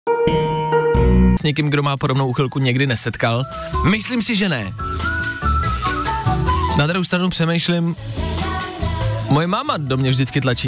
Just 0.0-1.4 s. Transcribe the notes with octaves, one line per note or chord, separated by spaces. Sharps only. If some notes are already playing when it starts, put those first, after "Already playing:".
A#4
D#3
A#4
B1 F#3